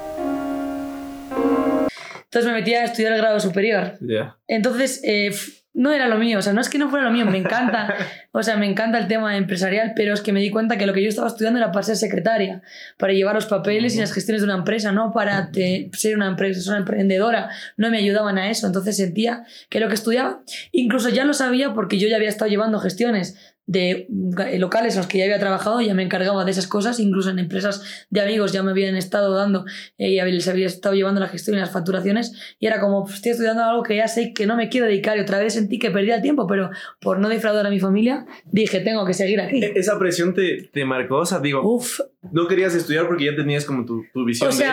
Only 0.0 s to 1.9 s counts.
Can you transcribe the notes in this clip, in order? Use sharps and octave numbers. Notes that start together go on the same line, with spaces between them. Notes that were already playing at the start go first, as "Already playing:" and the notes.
Already playing: D#4 G4
C#4 F4
C4
A#3 C#4
C4 D#4
C4 D#4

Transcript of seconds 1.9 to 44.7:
Entonces me metí a estudiar el grado superior. Entonces, eh, no era lo mío, o sea, no es que no fuera lo mío, me encanta, o sea, me encanta el tema empresarial, pero es que me di cuenta que lo que yo estaba estudiando era para ser secretaria, para llevar los papeles y las gestiones de una empresa, no para ser una empresa, una emprendedora, no me ayudaban a eso, entonces sentía que lo que estudiaba, incluso ya lo sabía porque yo ya había estado llevando gestiones de eh, locales en los que ya había trabajado, ya me encargaba de esas cosas, incluso en empresas de amigos ya me habían estado dando eh, y les había estado llevando la gestión y las facturaciones y era como, pues, estoy estudiando algo que ya sé que no me quiero dedicar y otra vez sentí que perdía el tiempo, pero por no defraudar a mi familia dije, tengo que seguir aquí. E-, ¿Esa presión te, te marcó? O sea, digo, Uf. No querías estudiar porque ya tenías como tu, tu visión,